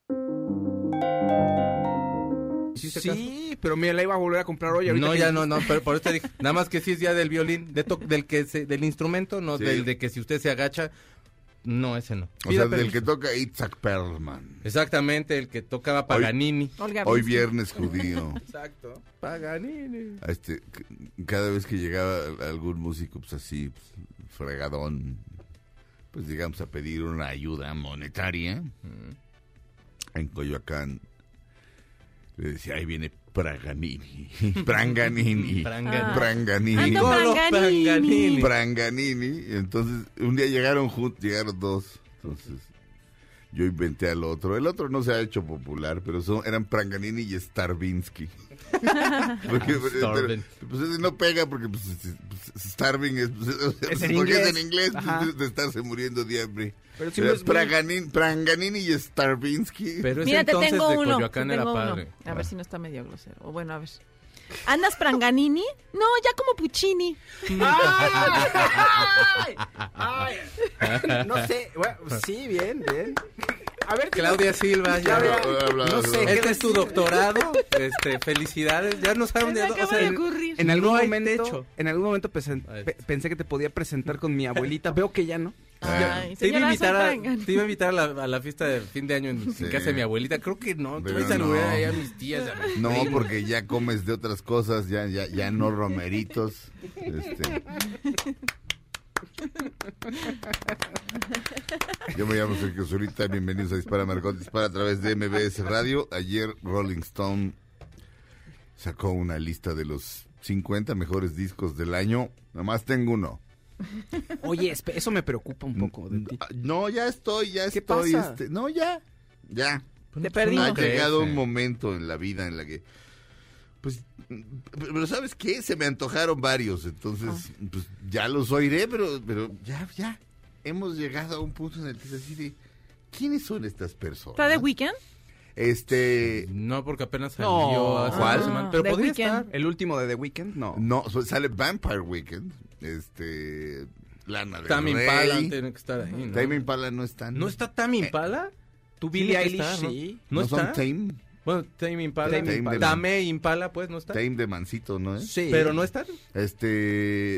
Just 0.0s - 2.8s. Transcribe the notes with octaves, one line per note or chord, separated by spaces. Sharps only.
C4
D#3
G2
C4
D#3
G5
D#3 C5 F5
G2
D#5 G5
G1
G5
C4 C5 F5
G1
F5 A#5
C4
D#2
C4
D#4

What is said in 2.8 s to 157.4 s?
hiciste caso? Sí, pero me la iba a volver a comprar hoy. No, ya no, no, pero por eso te dije, nada más que sí es día del violín, de to- del que se, del instrumento, no Sí. del de que si usted se agacha, no, ese no. O sea, del que toca Itzhak Perlman. Exactamente, el que tocaba Paganini. Hoy viernes judío. Exacto. Paganini. Este, cada vez que llegaba algún músico, pues así, pues, fregadón, pues llegamos a pedir una ayuda monetaria. En Coyoacán le decía, ahí viene Praganini. Pranganini. Pranganini. Pranganini. Ando Golo Pranganini. Pranganini. Pranganini. Entonces, un día llegaron juntos, llegaron dos. Entonces, yo inventé al otro. El otro no se ha hecho popular, pero son, eran Pranganini y Starvinsky. porque, pero, pues ese no pega porque pues, es- pues, Starving es, pues, Es en porque es inglés. en inglés, pues, de estarse muriendo de hambre. Pero si Era es Praganin- Pranganini y Starvinsky. Pero ese Mira, te entonces tengo de uno. Coyoacán te era tengo uno. padre. A ver si no está medio grosero. O bueno, a ver. ¿Andas Pranganini? No, ya como Puccini. ¡Ay! ¡Ay! No sé. Bueno, sí, bien, bien. A ver, Claudia Silva, ya. No sé. ¿qué Este es tu doctorado. Este, felicidades. Ya no saben Me de o sea, en- ocurrir. En algún No momento, en algún momento pensé que te podía presentar con mi abuelita. Veo que ya no. Ay, Te iba, a invitar a, te iba a invitar a la, a la fiesta de fin de año en, Sí. en casa de mi abuelita. Creo que no. Tú vas a no. saludar ahí a mis tías. a mis No, primos. porque ya comes de otras cosas, ya, ya, ya no romeritos. Este. Yo me llamo Sergio Zurita, bienvenidos a Dispara Margot Dispara a través de MBS Radio. Ayer Rolling Stone sacó una lista de los 50 mejores discos del año. Nomás tengo uno. Oye, eso me preocupa un poco de ti. No, ya estoy, ya ¿Qué estoy. pasa? este, no, ya. Ya. Te perdimos. Ha crece. llegado un momento en la vida en la que. Pues. Pero ¿sabes qué? Se me antojaron varios. Entonces, Ah. pues ya los oiré, pero, pero ya, ya. Hemos llegado a un punto en el que es así de. ¿Quiénes son estas personas? ¿Está de weekend? Este. No, porque apenas salió No. hace ¿Cuál? una semana, Pero The podría Weeknd. estar. ¿El último de The Weeknd? No. No, sale Vampire Weekend. Este. Lana del Tame Rey. Impala tiene que estar ahí, ¿no? Tame Impala no está. ¿No está Tame Impala? ¿Tú Billie Eilish, sí. ¿No, ¿No son está? Tame? Bueno, Tame Impala. Tame Impala. Tame Impala, pues, ¿no está? Tame de Mancito, ¿no es? Sí. Pero no están. Este.